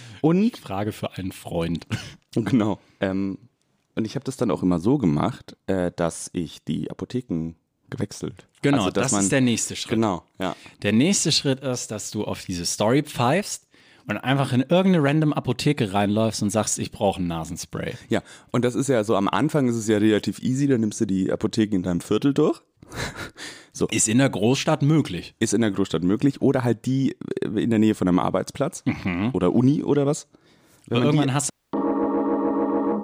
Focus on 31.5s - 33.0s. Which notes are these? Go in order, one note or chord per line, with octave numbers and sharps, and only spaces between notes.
G#3 C#4 D4 E4 A#4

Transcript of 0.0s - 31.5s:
Und Frage für einen Freund. Genau. Ähm, und ich habe das dann auch immer so gemacht, äh, dass ich die Apotheken gewechselt. Genau, also, das man, ist der nächste Schritt. Genau, ja. Der nächste Schritt ist, dass du auf diese Story pfeifst und einfach in irgendeine random Apotheke reinläufst und sagst, ich brauche ein Nasenspray. Ja, und das ist ja so, am Anfang ist es ja relativ easy, dann nimmst du die Apotheken in deinem Viertel durch. Ist in der Großstadt möglich. Ist in der Großstadt möglich. Oder halt die in der Nähe von einem Arbeitsplatz oder Uni oder was. Irgendwann die, hast